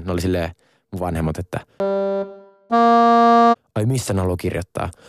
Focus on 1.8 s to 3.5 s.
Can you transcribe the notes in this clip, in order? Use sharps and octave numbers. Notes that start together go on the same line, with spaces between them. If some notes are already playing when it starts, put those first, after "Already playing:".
Already playing: G3
A#3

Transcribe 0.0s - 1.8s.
Ne oli silleen mun vanhemmat, että